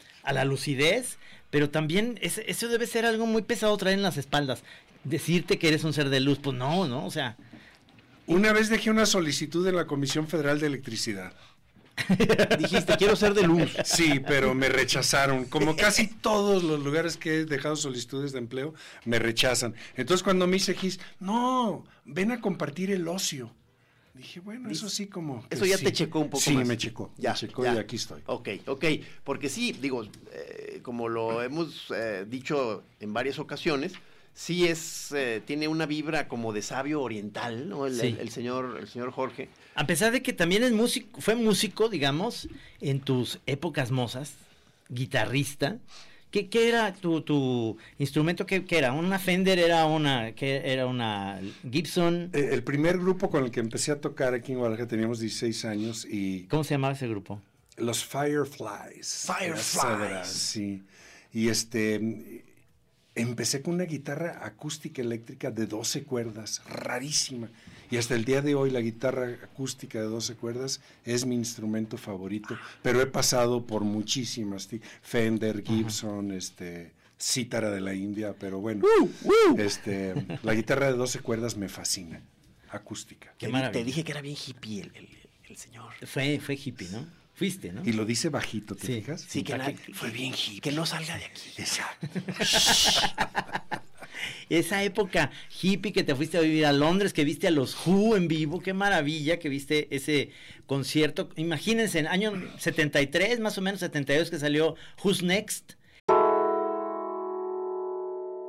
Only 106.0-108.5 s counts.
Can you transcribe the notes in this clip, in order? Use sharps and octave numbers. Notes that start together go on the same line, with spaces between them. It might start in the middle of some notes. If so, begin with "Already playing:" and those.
G#3 E4 F#4 A4